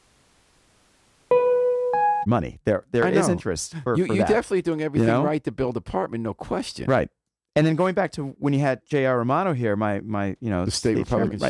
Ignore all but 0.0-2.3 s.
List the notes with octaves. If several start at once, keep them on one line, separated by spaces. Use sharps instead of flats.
B4
G#5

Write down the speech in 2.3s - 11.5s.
money. There, there is interest for, you, for you're that. definitely doing everything know? right to build apartment, no question. right. And then going back to when you had J.R. Romano here, my my you know The state Republican right.